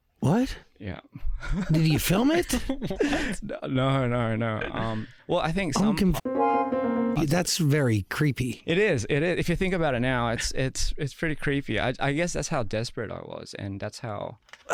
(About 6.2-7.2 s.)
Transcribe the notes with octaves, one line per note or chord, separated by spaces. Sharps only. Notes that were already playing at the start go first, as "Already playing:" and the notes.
C4
C#4 A#4 F5 G#5 C6
C4
C4
A#3
A#3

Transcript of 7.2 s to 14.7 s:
parts- That's very creepy. It is. It is. If you think about it now, it's it's it's pretty creepy. I, I guess that's how desperate I was, and that's how